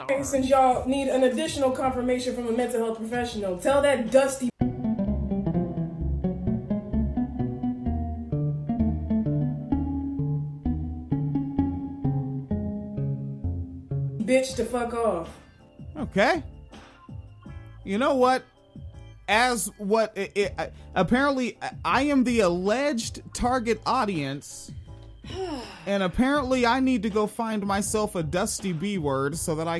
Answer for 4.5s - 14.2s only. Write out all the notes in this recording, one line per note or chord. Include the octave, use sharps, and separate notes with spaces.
B2 B3
A3
G3
C#2 G#3
G3
E3
B2 F3
E3
C#2
F#3
B2 A3
G#3
C#2 A3
B3
B2 B3
B3
D#2 A#3
D3
A#3
D#2 A3
A3
D3
B3
D#2 C#4
D3
D#2 B3
D3 C#4
C#4
F2 C#4
C#3 C4
F2 G#3
C#3
F2
C#3